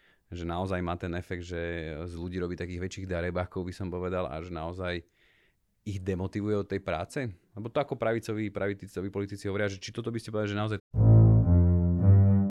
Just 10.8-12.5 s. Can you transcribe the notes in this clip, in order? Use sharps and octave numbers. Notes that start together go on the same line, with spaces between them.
A1
F2
G2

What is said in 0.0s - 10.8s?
že naozaj má ten efekt, že z ľudí robí takých väčších darebákov, by som povedal, a že naozaj ich demotivuje od tej práce? Lebo to ako pravicoví, pravicoví politici hovoria, že či toto by ste povedali, že naozaj